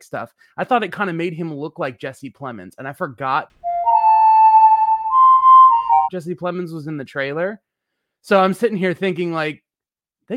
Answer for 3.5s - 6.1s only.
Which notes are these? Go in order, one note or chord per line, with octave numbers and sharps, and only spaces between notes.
F5
A#5
A5
C6
C6
A#5
G5